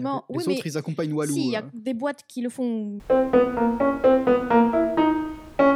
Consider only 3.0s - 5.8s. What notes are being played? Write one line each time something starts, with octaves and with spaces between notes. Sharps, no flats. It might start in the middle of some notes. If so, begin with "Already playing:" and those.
C4
B3
A#3
C#4
C4
B3
A#3
E4
D#4
C#4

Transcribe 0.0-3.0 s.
Les oui, autres mais ils accompagnent Walou. Si, il y a euh. des boîtes qui le font.